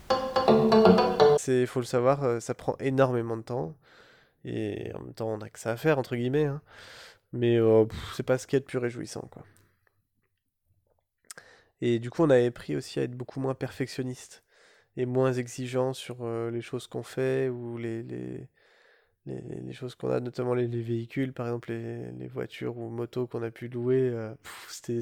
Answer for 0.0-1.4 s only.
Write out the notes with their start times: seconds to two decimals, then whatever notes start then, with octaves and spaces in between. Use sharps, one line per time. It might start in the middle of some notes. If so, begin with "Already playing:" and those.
0.10 C4
0.36 C4
0.48 D2
0.72 A3
0.85 F#2
0.98 B3
1.20 D3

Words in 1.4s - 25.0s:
c'est, faut le savoir, euh, ça prend énormément de temps. Et en même temps, on a que ça à faire, entre guillemets. Hein. Mais euh, c'est pas ce qui est le plus réjouissant. Quoi. Et du coup, on avait pris aussi à être beaucoup moins perfectionniste et moins exigeant sur les choses qu'on fait ou les, les, les, choses qu'on a, notamment les, véhicules, par exemple les, voitures ou motos qu'on a pu louer, euh, c'était